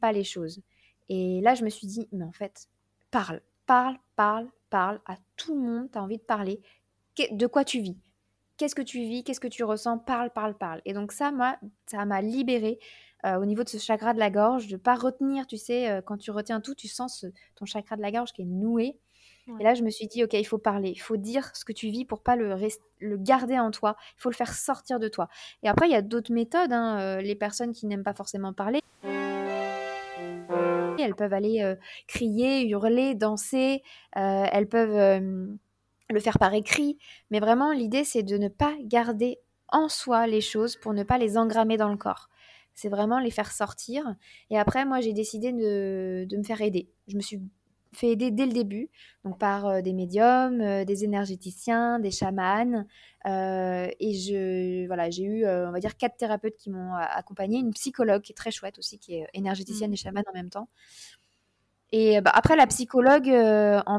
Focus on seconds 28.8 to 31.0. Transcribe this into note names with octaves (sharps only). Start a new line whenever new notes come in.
G3 C#4 C#5
G4 C5 E5
F3
F3 G3 B4 C5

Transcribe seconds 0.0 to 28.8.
pas les choses. Et là, je me suis dit, mais en fait, parle, parle, parle, parle à tout le monde. Tu as envie de parler. De quoi tu vis? Qu'est-ce que tu vis? Qu'est-ce que tu ressens? Parle, parle, parle. Et donc ça, moi, ça m'a libérée au niveau de ce chakra de la gorge, de pas retenir, tu sais, quand tu retiens tout, tu sens ton chakra de la gorge qui est noué. Et là, je me suis dit, ok, il faut parler, il faut dire ce que tu vis pour pas le, garder en toi, il faut le faire sortir de toi. Et après, il y a d'autres méthodes. Hein. Euh, les personnes qui n'aiment pas forcément parler,